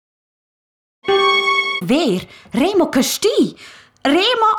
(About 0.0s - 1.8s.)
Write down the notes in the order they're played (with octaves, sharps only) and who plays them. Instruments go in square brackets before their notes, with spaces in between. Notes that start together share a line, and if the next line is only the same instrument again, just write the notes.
[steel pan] G4 [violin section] C#6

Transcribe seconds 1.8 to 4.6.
ver. Remo casti. Remo